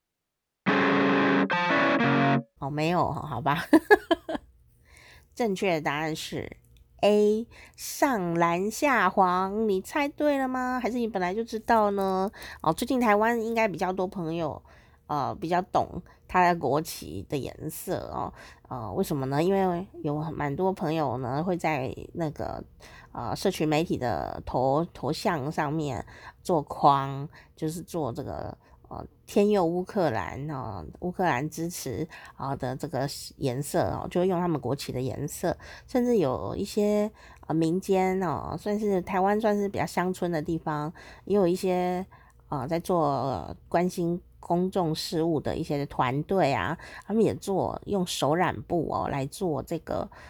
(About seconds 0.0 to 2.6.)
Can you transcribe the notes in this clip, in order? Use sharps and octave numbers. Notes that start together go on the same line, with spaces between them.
G3 C#4 G#4 A4 C5
C5 A5
C#4 E4 B4 C#5 D5
C#3 A#3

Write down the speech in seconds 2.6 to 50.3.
哦，没有，好吧。正确的答案是 A，上蓝下黄。你猜对了吗？还是你本来就知道呢？哦，最近台湾应该比较多朋友，呃，比较懂它的国旗的颜色哦。呃，为什么呢？因为有蛮多朋友呢会在那个呃社群媒体的头头像上面做框，就是做这个。天佑乌克兰哦，乌克兰支持啊的这个颜色哦，就用他们国旗的颜色，甚至有一些啊民间哦，算是台湾算是比较乡村的地方，也有一些啊在做关心公众事务的一些团队啊，他们也做用手染布哦来做这个